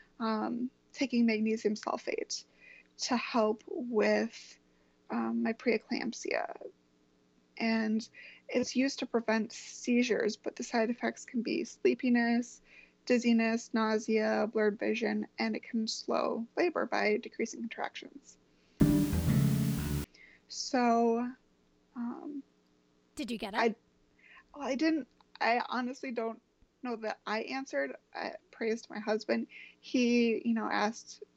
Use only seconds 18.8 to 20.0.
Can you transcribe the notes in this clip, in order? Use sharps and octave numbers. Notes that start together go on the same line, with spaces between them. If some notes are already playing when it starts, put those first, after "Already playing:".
D#3 G3 D4
E2
C#3 F3 G#3 A3
D2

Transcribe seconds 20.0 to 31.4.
So, um, did you get it? I, well, I didn't. I honestly don't know that I answered. I praised my husband. He, you know, asked,